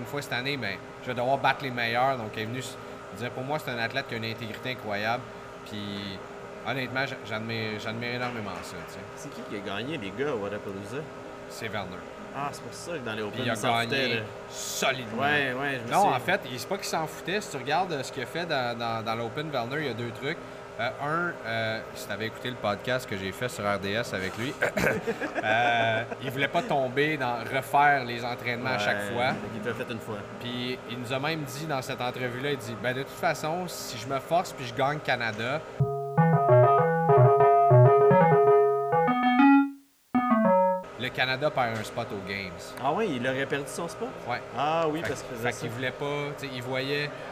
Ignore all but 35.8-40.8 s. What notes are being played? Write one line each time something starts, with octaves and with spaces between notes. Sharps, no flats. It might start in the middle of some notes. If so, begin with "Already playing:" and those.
Already playing: C#3
E3
C#3
B2
C#3
E3
C#3
B2
C#3
C#3
B2
C#3
C#3
F#3
E3
C#3
C#3
E3
B3
B3
C#4
B3
A3
F#3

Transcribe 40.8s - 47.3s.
le Canada perd un spot aux Games. Ah ouais, il aurait perdu son spot? Ouais. Ah oui, Fait, parce qu'il fait qu'il voulait pas, tu sais, il voyait.